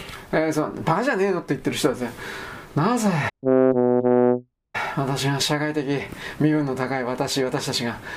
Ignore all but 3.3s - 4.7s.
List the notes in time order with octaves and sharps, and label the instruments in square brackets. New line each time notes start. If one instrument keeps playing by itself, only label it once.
[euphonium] C3
B2
B2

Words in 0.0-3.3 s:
えー、そう、バカじゃねえの？って言ってる人はですね、なぜ